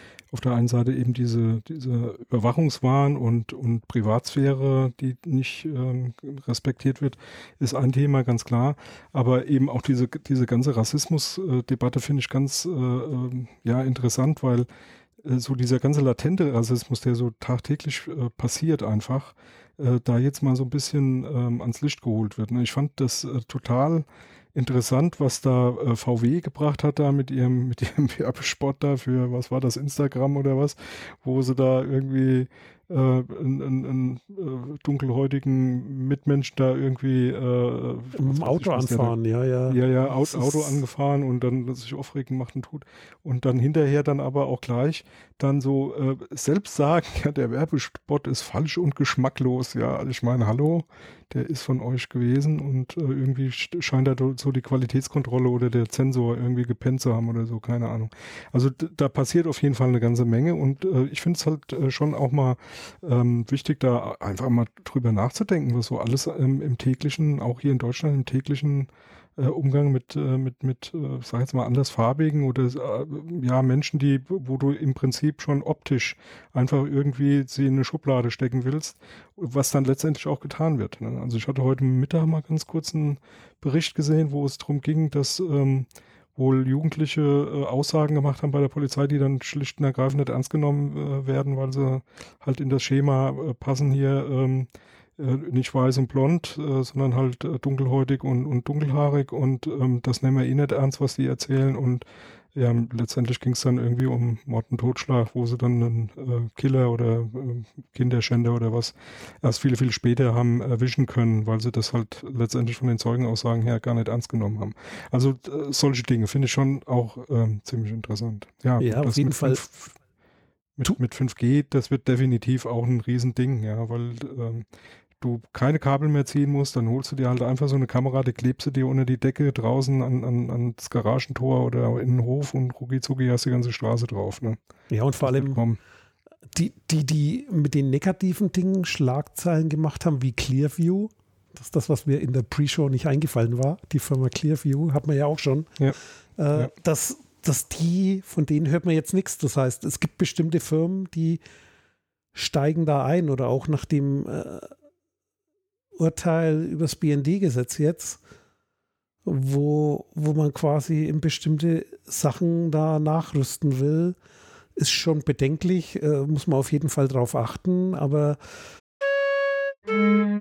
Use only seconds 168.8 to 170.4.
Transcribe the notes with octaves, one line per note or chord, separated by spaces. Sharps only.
C#5
G#3 A4